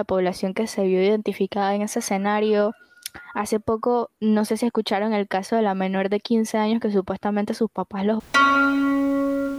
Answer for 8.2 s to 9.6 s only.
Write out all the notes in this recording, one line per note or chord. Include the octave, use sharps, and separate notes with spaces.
C#4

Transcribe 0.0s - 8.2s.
población que se vio identificada en ese escenario. Hace poco, no sé si escucharon el caso de la menor de 15 años que supuestamente sus papás